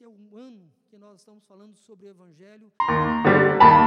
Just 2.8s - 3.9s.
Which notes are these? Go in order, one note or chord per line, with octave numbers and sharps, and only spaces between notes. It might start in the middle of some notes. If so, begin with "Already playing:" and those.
Already playing: A#5 C6
D#2
D3 G3
D#2 A5 B5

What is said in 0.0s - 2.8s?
é o ano que nós estamos falando sobre o Evangelho